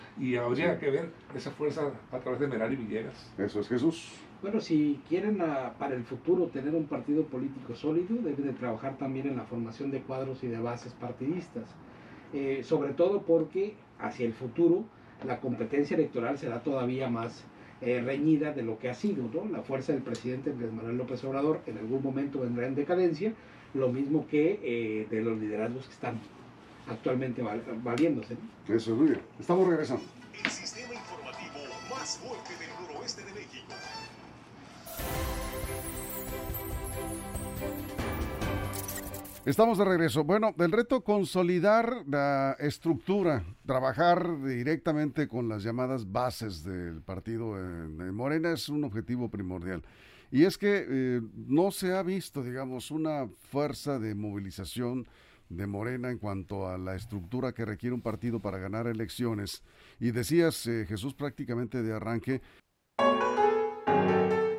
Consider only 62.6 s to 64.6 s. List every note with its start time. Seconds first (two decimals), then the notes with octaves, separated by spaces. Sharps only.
62.99 E2 B2 A3 C#5
63.21 B4
63.37 G#4
63.42 A4
63.87 G#1 F#2 D#3 F#3 G#4
64.08 A4
64.31 A4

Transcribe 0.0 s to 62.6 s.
y habría que ver esa fuerza a través de Merari Villegas. Eso es Jesús. Bueno, si quieren ah, para el futuro tener un partido político sólido, deben de trabajar también en la formación de cuadros y de bases partidistas. Eh, sobre todo porque hacia el futuro la competencia electoral será todavía más eh, reñida de lo que ha sido, ¿no? La fuerza del presidente Andrés Manuel López Obrador en algún momento vendrá en decadencia, lo mismo que eh, de los liderazgos que están actualmente valiéndose. Eso es muy bien. Estamos regresando. El sistema informativo más fuerte del Estamos de regreso. Bueno, del reto consolidar la estructura, trabajar directamente con las llamadas bases del partido de Morena es un objetivo primordial. Y es que eh, no se ha visto, digamos, una fuerza de movilización de Morena en cuanto a la estructura que requiere un partido para ganar elecciones. Y decías, eh, Jesús, prácticamente de arranque,